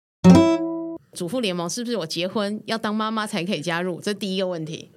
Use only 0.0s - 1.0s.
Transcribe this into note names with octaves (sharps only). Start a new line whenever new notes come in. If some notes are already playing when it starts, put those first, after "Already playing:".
F#3
C4
E4